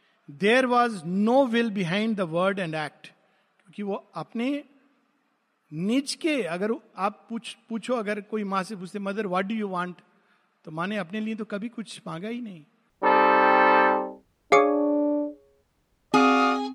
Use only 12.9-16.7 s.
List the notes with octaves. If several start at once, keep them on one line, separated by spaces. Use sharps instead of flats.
G3 C4 D#4 A4
D4 G#4 C#5 F5 D6 D#6 C#7
C4 F#4 G#4 D5 F5 D#6